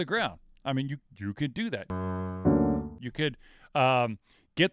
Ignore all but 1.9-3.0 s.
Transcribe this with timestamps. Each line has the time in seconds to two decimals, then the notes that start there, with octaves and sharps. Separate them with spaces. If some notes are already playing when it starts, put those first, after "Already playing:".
Already playing: F#2
2.45 D2 D3 F#3 A#3 C#4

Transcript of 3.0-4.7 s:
You could um, get